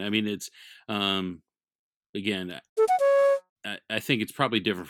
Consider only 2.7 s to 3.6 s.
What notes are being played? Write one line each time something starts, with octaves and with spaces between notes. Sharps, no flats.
A4
F#5
C#5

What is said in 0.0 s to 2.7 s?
I mean it's um again,